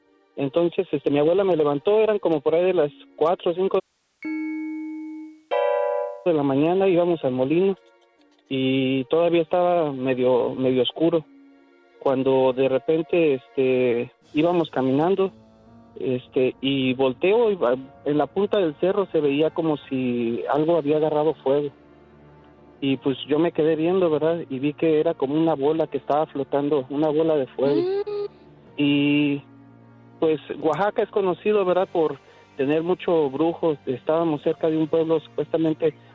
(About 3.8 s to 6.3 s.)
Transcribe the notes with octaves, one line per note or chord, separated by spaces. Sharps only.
D#4 C#7
B4 C#5 D5 F5 G#5 B5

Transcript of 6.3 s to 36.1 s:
de la mañana, íbamos al molino y todavía estaba medio medio oscuro. Cuando de repente este íbamos caminando este y volteo y en la punta del cerro se veía como si algo había agarrado fuego. Y pues yo me quedé viendo, ¿verdad? Y vi que era como una bola que estaba flotando, una bola de fuego. Y pues Oaxaca es conocido, ¿verdad? Por tener muchos brujos. Estábamos cerca de un pueblo supuestamente